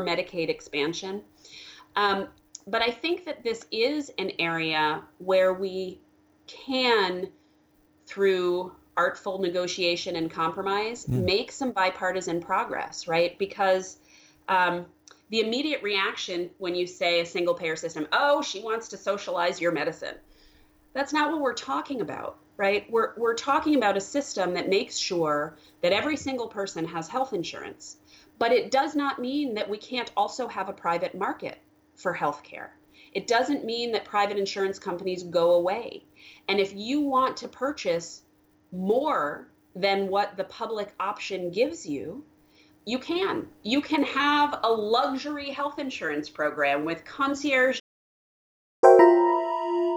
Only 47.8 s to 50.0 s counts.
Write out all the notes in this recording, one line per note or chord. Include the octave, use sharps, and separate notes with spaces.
F#4 A#4 C5 C#5 E5 G5
F4 E5 A#5 B5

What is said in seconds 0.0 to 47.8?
Medicaid expansion. Um, but I think that this is an area where we can, through artful negotiation and compromise, mm. make some bipartisan progress, right? Because um, the immediate reaction when you say a single payer system, oh, she wants to socialize your medicine. That's not what we're talking about, right? We're, we're talking about a system that makes sure that every single person has health insurance. But it does not mean that we can't also have a private market for health care. It doesn't mean that private insurance companies go away. And if you want to purchase more than what the public option gives you, you can. You can have a luxury health insurance program with concierge